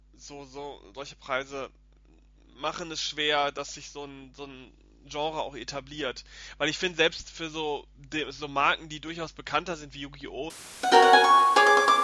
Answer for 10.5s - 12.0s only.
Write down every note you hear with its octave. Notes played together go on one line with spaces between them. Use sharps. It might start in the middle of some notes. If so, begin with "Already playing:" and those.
F#5
F#4 A#4 C#5 G5
F#5
G#5
C#6
G#4 C#5 D6
D6
D6
D6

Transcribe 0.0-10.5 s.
so, so, solche Preise machen es schwer, dass sich so ein, so ein Genre auch etabliert. Weil ich finde, selbst für so, so Marken, die durchaus bekannter sind wie Yu-Gi-Oh!